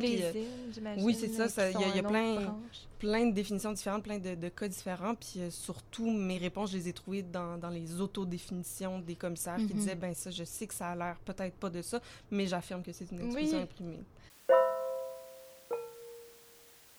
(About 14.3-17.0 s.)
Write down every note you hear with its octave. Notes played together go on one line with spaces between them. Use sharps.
C5 D#5 E5 B5 C6 E6
A#4 A5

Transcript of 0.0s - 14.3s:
Ou puis, les îles, j'imagine, oui, c'est ça, il y a- y une plein- de définitions différentes, plein de, de cas différents. Puis euh, surtout, mes réponses, je les ai trouvées dans, dans les autodéfinitions des commissaires qui Mhm. disaient ben ça, je sais que ça a l'air peut-être pas de ça, mais j'affirme que c'est une Oui. exposition imprimée.